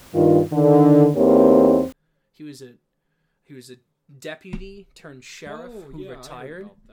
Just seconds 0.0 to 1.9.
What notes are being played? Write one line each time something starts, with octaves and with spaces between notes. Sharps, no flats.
G2 D#3 F4
D3 D#3
E2 A#3 C4 D#4 G4 C#5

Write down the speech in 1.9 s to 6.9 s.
He was a he was a deputy turned sheriff Oh, who yeah, retired.